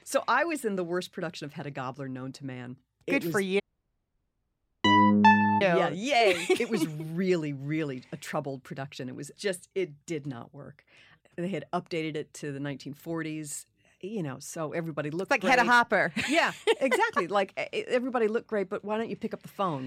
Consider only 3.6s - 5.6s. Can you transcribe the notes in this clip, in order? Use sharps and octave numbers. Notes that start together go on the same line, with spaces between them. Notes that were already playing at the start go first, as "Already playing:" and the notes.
G#2 B5
A5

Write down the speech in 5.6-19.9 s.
Yeah, yay. it was really, really a troubled production. It was just, it did not work. They had updated it to the 1940s, you know, so everybody looked Like great. Hedda Hopper. Yeah, exactly. like everybody looked great, but why don't you pick up the phone?